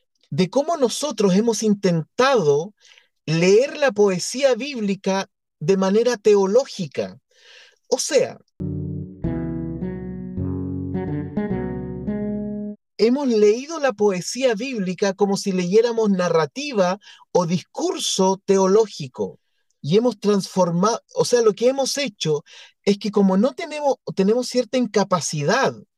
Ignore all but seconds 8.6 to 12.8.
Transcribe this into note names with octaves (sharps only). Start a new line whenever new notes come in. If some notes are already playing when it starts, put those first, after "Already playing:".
Already playing: F#2 D3 F#3
C#2 B2 E3
F#3
F#2 C#3
F#3
D3
G#3
C#2 B2 F#3
G#3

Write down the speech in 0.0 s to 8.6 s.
de cómo nosotros hemos intentado leer la poesía bíblica de manera teológica. O sea,